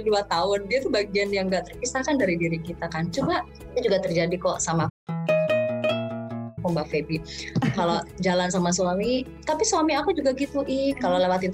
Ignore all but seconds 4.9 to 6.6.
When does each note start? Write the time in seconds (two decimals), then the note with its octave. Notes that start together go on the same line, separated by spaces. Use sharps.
5.09 E3
5.29 E3 D#5
5.48 A#2 D#5
5.69 A#2
5.84 D#5
5.89 A#2 E5
6.10 A#2
6.30 A#2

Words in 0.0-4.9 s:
2 tahun. Dia tuh bagian yang gak terpisahkan dari diri kita kan. Coba itu juga terjadi kok sama